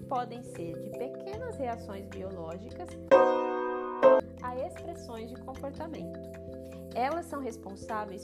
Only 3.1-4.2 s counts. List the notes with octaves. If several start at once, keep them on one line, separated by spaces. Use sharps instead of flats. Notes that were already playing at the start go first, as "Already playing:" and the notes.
B3 D#4 F#4 C5
A3 C4 D#4 C5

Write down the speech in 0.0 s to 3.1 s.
podem ser de pequenas reações biológicas